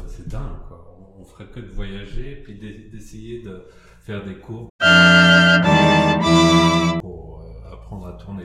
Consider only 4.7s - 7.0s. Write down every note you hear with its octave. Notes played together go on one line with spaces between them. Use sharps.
F2 D4 E5 F6 G6
E2 D#3 G3 G#3 D5 A5
E2 F3 E4 B5 D6 E6